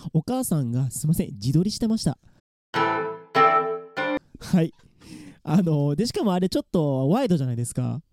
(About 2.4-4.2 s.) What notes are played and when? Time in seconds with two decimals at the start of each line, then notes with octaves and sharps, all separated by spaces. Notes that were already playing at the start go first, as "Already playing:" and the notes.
2.74 A2 E3 G3 C4 A4
3.35 E3 C4 A4 D5
3.97 G3 D4 C5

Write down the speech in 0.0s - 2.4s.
お母さんがすいません自撮りしてました